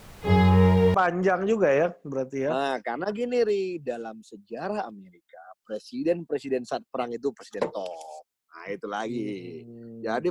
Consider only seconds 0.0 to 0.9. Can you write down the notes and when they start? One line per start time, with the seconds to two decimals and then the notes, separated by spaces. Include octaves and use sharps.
0.25 F#2 G#4
0.55 A#4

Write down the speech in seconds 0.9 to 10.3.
panjang juga ya, berarti ya. Nah, karena gini, Ri. Dalam sejarah Amerika, presiden-presiden saat perang itu presiden top. Nah, itu lagi. Hmm. Jadi